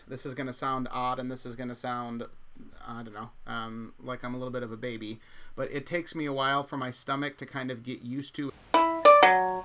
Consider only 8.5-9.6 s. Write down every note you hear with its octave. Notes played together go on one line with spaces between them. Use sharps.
E4
D5
F#3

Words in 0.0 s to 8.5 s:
This is going to sound odd, and this is going to sound I don't know, um, like I'm a little bit of a baby. But it takes me a while for my stomach to kind of get used to